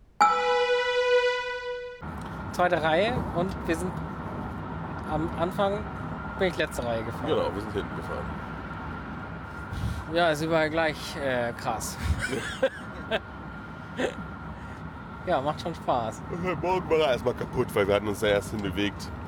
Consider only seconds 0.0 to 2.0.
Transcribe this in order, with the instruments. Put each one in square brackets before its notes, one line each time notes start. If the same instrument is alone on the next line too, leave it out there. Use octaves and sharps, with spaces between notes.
[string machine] B4 [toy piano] G#5 E6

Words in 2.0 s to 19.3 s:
Zweite Reihe und wir sind am Anfang bin ich letzte Reihe gefahren. Genau, wir sind hinten gefahren. Ja, ist überall gleich äh, krass. ja, macht schon Spaß. Morgen war er erstmal kaputt, weil wir hatten uns da erst hinbewegt,